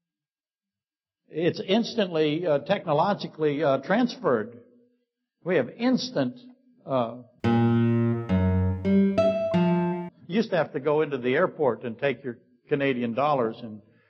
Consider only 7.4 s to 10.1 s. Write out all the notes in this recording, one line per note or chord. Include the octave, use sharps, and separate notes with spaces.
A#2
F#2
G3
E5
F3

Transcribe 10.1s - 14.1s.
you used to have to go into the airport and take your Canadian dollars and